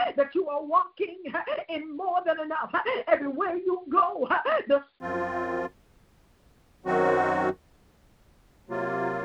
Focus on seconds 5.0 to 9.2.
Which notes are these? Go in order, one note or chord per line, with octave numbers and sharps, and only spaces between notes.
F#2 F3 C4 F4
F#2 D#3 F#3 C4 F#4
C3 F#3 A#3 F4